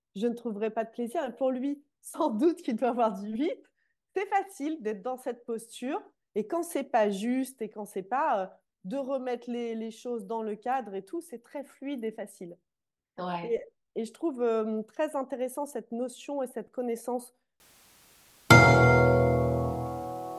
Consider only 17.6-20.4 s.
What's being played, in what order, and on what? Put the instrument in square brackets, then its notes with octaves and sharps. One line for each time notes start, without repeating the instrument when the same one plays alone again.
[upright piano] E1 [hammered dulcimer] E3 F#3 C#5 [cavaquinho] F5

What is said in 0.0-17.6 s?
Je ne trouverai pas de plaisir. Et pour lui, sans doute qu'il doit avoir du 8. C'est facile d'être dans cette posture. Et quand c'est pas juste et quand c'est pas. euh, de remettre les, les choses dans le cadre et tout, c'est très fluide et facile. Ouais, Et, et je trouve euh, très intéressant cette notion et cette connaissance